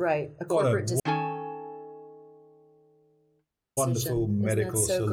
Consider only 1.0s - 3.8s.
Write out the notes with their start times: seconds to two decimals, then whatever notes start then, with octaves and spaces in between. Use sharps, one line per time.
1.05 D#3 C#4 D4 A4 G#5